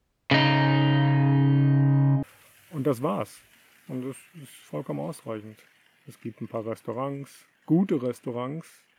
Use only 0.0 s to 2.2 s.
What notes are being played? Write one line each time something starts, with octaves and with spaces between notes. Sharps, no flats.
C#3 D#4